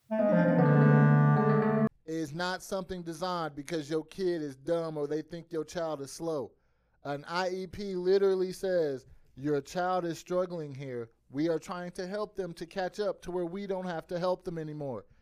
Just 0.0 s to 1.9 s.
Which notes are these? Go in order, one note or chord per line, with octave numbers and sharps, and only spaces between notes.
A3
G#3 B3
D4
F3
C#4
F3 B3
D3 B3
A3
G#3
A3
D3 G#3
A3
A3